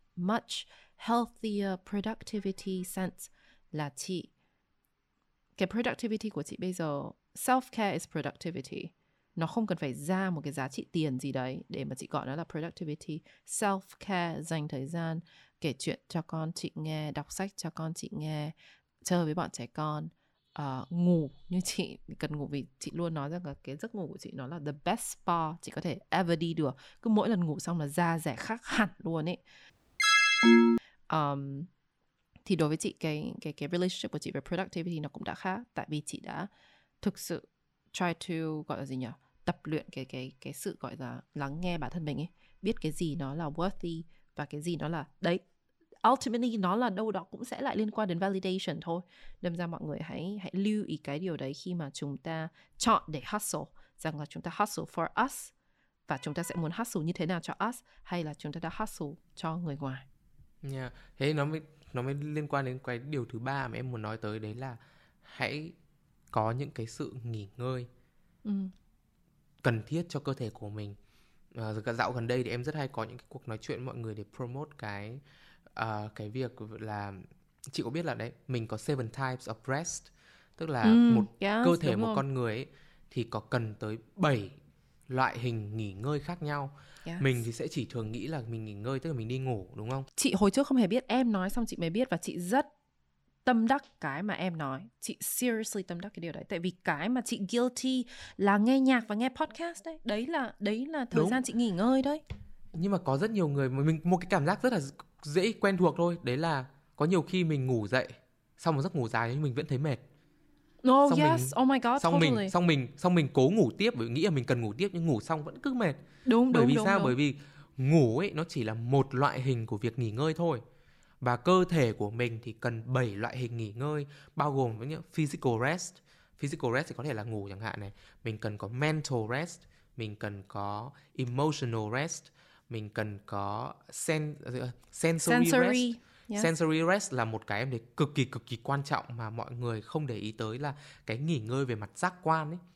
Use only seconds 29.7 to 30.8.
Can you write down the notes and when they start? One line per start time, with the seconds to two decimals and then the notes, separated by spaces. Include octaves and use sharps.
30.00 E6 G#6 C7
30.43 A#3 F4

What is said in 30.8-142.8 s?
Um, thì đối với chị cái cái cái relationship của chị với productivity nó cũng đã khác. Tại vì chị đã thực sự try to gọi là gì nhỉ tập luyện cái cái cái sự gọi là lắng nghe bản thân mình ấy biết cái gì nó là worthy và cái gì nó là đấy ultimately nó là đâu đó cũng sẽ lại liên quan đến validation thôi đâm ra mọi người hãy hãy lưu ý cái điều đấy khi mà chúng ta chọn để hustle rằng là chúng ta hustle for us và chúng ta sẽ muốn hustle như thế nào cho us hay là chúng ta đã hustle cho người ngoài Yeah. Thế nó mới nó mới liên quan đến cái điều thứ ba mà em muốn nói tới đấy là hãy có những cái sự nghỉ ngơi ừ. Cần thiết cho cơ thể của mình. À, dạo gần đây thì em rất hay có những cái cuộc nói chuyện với mọi người để promote cái à, cái việc là chị có biết là đấy mình có seven types of rest tức là Ừ, một yes, cơ thể một rồi. con người ấy thì có cần tới 7 loại hình nghỉ ngơi khác nhau. Yes. Mình thì sẽ chỉ thường nghĩ là mình nghỉ ngơi tức là mình đi ngủ đúng không? chị hồi trước không hề biết em nói xong chị mới biết và chị rất tâm đắc cái mà em nói. Chị seriously tâm đắc cái điều đấy. Tại vì cái mà chị guilty là nghe nhạc và nghe podcast đấy. Đấy là đấy là thời Đúng. gian chị nghỉ ngơi đấy. Nhưng mà có rất nhiều người mình một cái cảm giác rất là dễ quen thuộc thôi. Đấy là có nhiều khi mình ngủ dậy sau một giấc ngủ dài nhưng mình vẫn thấy mệt. Oh Xong yes. mình- oh my god xong totally. mình xong mình xong mình cố ngủ tiếp. Bởi nghĩ là mình cần ngủ tiếp nhưng ngủ xong vẫn cứ mệt. Đúng bởi đúng vì đúng, sao? đúng. bởi vì ngủ ấy nó chỉ là một loại hình của việc nghỉ ngơi thôi và cơ thể của mình thì cần 7 loại hình nghỉ ngơi bao gồm với những physical rest physical rest thì có thể là ngủ chẳng hạn này mình cần có mental rest mình cần có emotional rest mình cần có sen, sensory, Sensory, rest yes. sensory rest là một cái em thấy cực kỳ cực kỳ quan trọng mà mọi người không để ý tới là cái nghỉ ngơi về mặt giác quan ấy